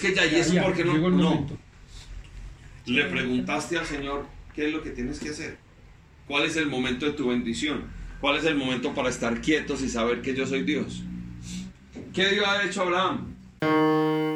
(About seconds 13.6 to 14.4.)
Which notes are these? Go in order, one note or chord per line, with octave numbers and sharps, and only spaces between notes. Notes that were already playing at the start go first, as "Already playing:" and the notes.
D#3